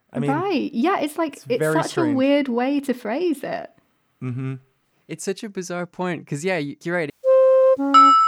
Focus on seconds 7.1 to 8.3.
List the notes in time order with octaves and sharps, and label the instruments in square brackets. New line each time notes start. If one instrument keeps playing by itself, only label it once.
[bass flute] C5
C#4
[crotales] E6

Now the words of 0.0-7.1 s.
I mean, right. Yeah, it's like it's, very such a weird way to phrase it. Mm-hmm. It's such a bizarre point because yeah, you're right.